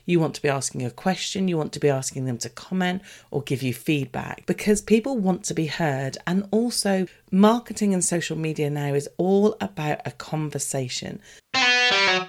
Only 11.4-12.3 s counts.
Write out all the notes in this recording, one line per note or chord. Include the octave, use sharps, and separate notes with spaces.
C4
B3
G3
F#3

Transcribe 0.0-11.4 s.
You want to be asking a question, you want to be asking them to comment or give you feedback because people want to be heard. And also, marketing and social media now is all about a conversation.